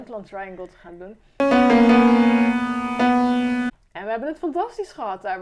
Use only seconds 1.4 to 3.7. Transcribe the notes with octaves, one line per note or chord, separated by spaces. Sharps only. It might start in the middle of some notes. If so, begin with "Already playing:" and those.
Already playing: C#4
B3
A#3
B3
B3